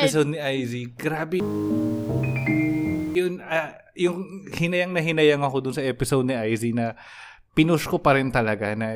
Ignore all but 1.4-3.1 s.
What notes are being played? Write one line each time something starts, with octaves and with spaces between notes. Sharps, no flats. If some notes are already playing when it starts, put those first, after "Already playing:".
Already playing: G#2 D#3
A#2
C2
D#7
D7
D#3 C7
F2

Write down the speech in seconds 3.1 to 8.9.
yun. ah, yung hinayang na hinayang ako dun sa episode ni IZ na pinush ko pa rin talaga na